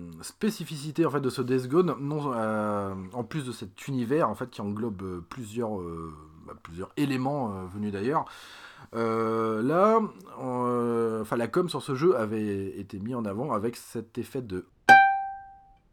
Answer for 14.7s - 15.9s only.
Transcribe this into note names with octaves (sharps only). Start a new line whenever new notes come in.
G5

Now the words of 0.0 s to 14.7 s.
spécificité en fait de ce Days Gone, non, euh, en plus de cet univers en fait qui englobe euh, plusieurs, euh, bah, plusieurs éléments euh, venus d'ailleurs. là, enfin la com sur ce jeu avait été mis en avant avec cet effet de